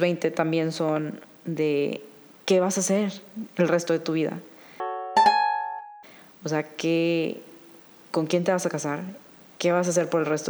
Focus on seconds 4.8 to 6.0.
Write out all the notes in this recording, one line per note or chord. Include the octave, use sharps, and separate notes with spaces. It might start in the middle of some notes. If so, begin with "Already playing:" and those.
Already playing: F#4 A4 C#5
A5
G#5